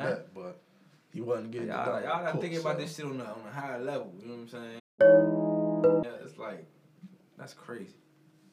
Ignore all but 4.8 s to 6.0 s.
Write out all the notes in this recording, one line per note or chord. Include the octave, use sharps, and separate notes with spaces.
E3 G#3 D#4 C#5
B4